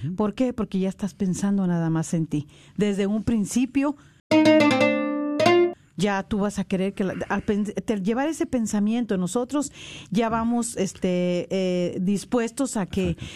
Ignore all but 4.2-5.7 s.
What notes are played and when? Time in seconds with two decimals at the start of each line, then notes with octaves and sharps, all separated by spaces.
4.31 D#4
4.45 D#4
4.60 D4
4.71 C4
4.81 D4
5.40 D#4
5.46 F4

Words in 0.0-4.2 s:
¿Por qué? Porque ya estás pensando nada más en ti. Desde un principio